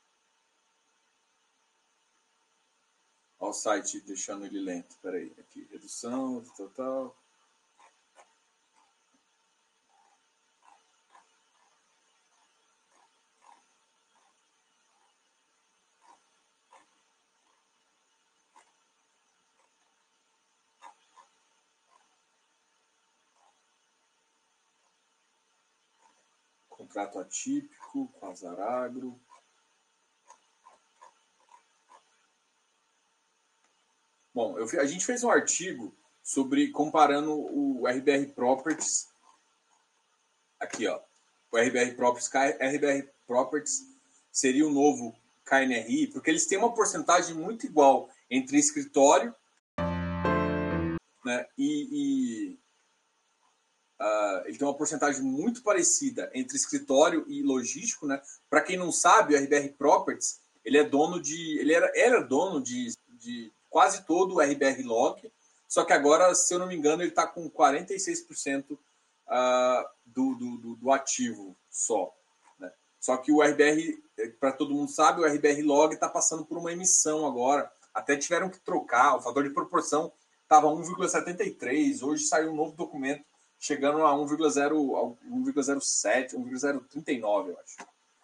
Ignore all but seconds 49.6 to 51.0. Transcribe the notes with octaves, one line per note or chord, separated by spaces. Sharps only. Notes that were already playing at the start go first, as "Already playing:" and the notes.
F2 D5
D3 F3 A3 C5
E2